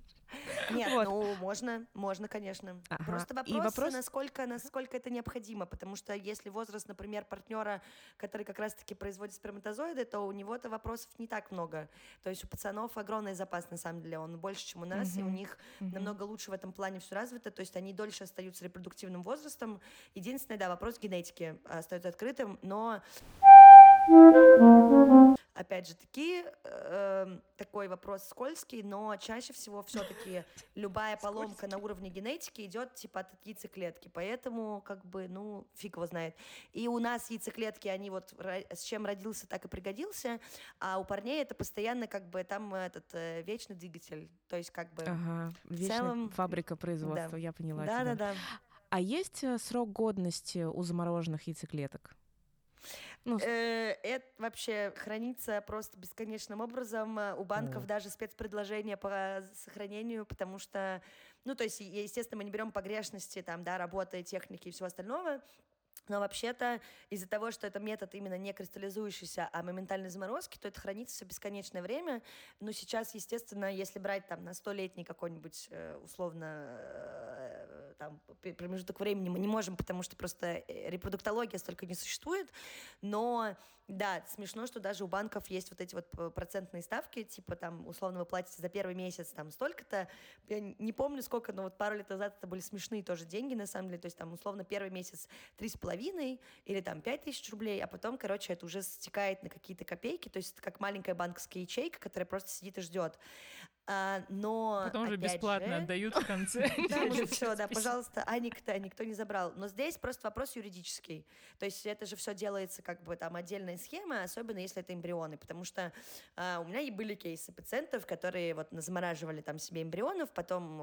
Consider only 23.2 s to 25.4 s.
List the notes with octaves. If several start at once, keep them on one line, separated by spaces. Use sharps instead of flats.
G5
E4
C5
A#3
C#4
C4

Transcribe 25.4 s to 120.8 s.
опять же таки, э, такой вопрос скользкий, но чаще всего все-таки любая поломка на уровне генетики генетики идет типа от яйцеклетки, поэтому как бы, ну, фиг его знает. И у нас яйцеклетки, они вот с чем родился, так и пригодился, а у парней это постоянно как бы там этот э, вечный двигатель, то есть как бы ага, в целом... фабрика производства, да. я поняла Да, тебя. да, да. А есть э, срок годности у замороженных яйцеклеток? Ну, э, это вообще хранится просто бесконечным образом. У банков даже спецпредложения по сохранению, потому что, ну, то есть, естественно, мы не берем погрешности, там, да, работы, техники и всего остального, Но вообще-то из-за того, что это метод именно не кристаллизующийся, а моментальной заморозки, то это хранится все бесконечное время. Но сейчас, естественно, если брать там на столетний какой-нибудь э, условно э, там, промежуток времени, мы не можем, потому что просто э, репродуктология столько не существует. Но да, смешно, что даже у банков есть вот эти вот процентные ставки, типа там условно вы платите за первый месяц там столько-то. Я не помню сколько, но вот пару лет назад это были смешные тоже деньги на самом деле. То есть там условно первый месяц три с половиной или там пять тысяч рублей, а потом, короче, это уже стекает на какие-то копейки, то есть это как маленькая банковская ячейка, которая просто сидит и ждет. А, но потом же бесплатно же, отдают в конце. Все, да, пожалуйста, а никто, никто не забрал. Но здесь просто вопрос юридический. То есть это же все делается как бы там отдельная схема, особенно если это эмбрионы, потому что а, у меня и были кейсы пациентов, которые вот замораживали там себе эмбрионов, потом, в